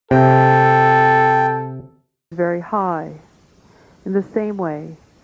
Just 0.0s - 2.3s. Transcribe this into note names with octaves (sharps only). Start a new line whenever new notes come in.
C3 A4 G5